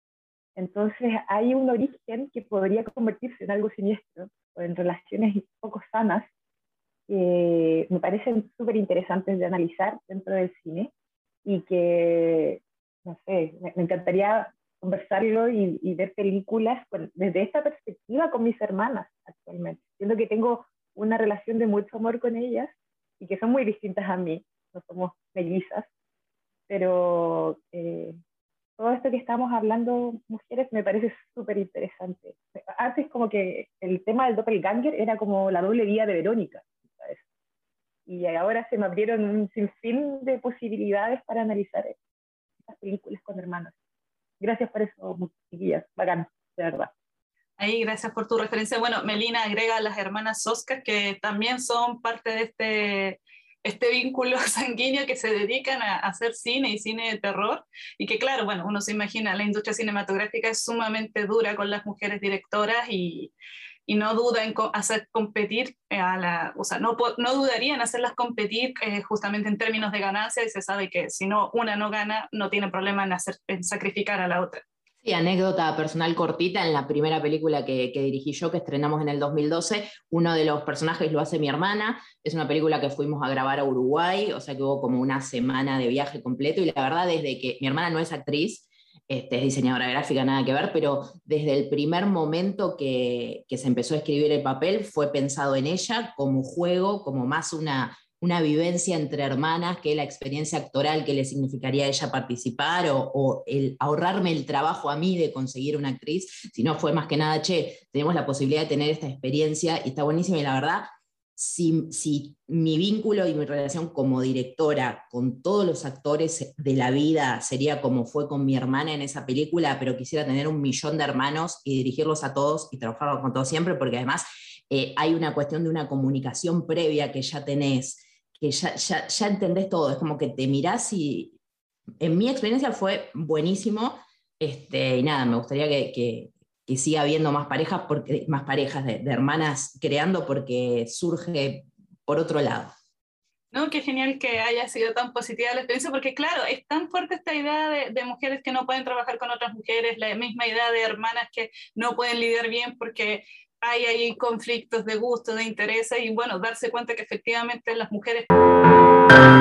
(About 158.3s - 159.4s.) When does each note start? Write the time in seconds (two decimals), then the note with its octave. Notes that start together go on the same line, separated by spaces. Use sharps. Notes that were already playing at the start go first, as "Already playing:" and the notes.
Already playing: F2
158.64 F2
159.10 C3 G6